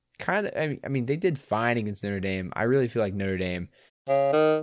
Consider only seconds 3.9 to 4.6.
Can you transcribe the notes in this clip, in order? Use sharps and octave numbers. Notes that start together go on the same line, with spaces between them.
C#3
D#3